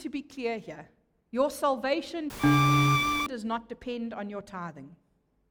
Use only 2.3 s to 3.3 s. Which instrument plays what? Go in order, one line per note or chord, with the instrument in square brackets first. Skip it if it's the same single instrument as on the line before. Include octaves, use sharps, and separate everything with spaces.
[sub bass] C#3 [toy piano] D4 [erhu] D6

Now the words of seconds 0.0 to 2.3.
to be clear here. Your salvation